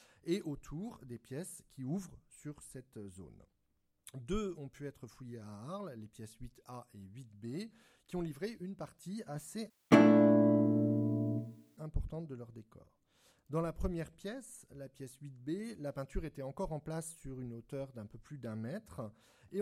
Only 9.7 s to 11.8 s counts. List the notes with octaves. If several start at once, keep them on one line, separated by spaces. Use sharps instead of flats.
A#2 A3 D4 E4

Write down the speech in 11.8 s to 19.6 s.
importante de leur décor. Dans la première pièce, la pièce 8B, la peinture était encore en place sur une hauteur d'un peu plus d'un mètre, et